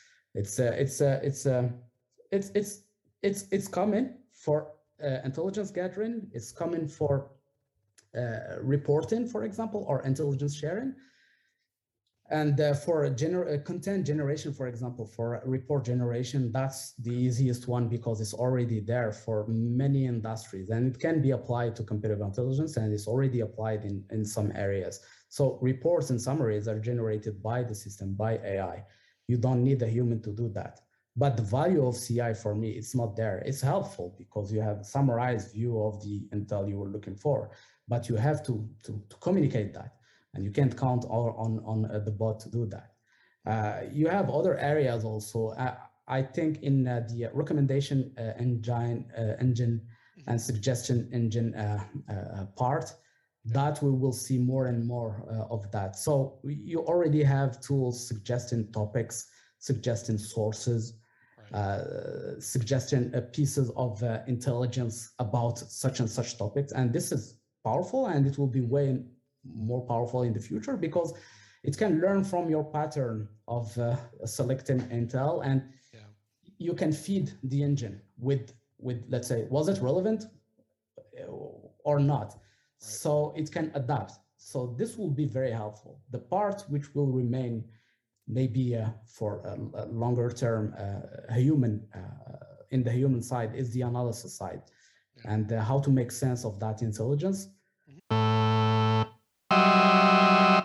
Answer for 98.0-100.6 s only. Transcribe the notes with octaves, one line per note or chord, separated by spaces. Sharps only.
A2
F#3 G3 D#5 E5 C6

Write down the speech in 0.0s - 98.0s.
it's uh, it's uh, it's uh, it's it's it's it's coming for uh, intelligence gathering. It's coming for uh, reporting, for example, or intelligence sharing. And uh, for gener- content generation, for example, for report generation, that's the easiest one because it's already there for many industries and it can be applied to competitive intelligence and it's already applied in, in some areas. So reports and summaries are generated by the system, by AI. You don't need a human to do that. But the value of CI for me, it's not there. It's helpful because you have summarized view of the intel you were looking for, but you have to, to, to communicate that and you can't count on on uh, the bot to do that. Uh, you have other areas also. Uh, I think in uh, the recommendation uh, engine uh, engine and suggestion engine part, that we will see more and more of that. So you already have tools suggesting topics, suggesting sources. Right. suggesting pieces of intelligence about such and such topics, and this is powerful, and it will be way more powerful in the future because it can learn from your pattern of uh, selecting intel and yeah. you can feed the engine with with let's say was it relevant uh, or not right. so it can adapt so this will be very helpful the part which will remain maybe uh, for a, a, longer term uh, human uh, in the human side is the analysis side yeah. and uh, how to make sense of that intelligence